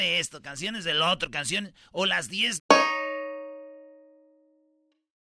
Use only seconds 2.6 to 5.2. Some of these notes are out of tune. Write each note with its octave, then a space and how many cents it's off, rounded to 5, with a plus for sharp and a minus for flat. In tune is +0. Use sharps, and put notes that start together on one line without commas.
D#4 +0 C#5 +0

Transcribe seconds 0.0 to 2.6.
de esto, canciones del otro, canciones. O las 10,